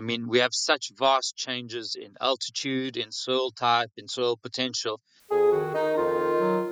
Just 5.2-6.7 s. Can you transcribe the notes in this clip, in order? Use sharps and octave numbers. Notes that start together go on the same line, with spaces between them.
F2 G#4
D#3 F#4
D#3 D#4
F2 F4
D#3
F#3